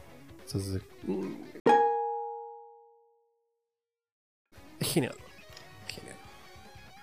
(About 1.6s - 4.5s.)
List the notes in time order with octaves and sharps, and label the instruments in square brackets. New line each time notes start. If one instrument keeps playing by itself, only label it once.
[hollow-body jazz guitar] A#4 G#5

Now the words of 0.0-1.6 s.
entonces, mm,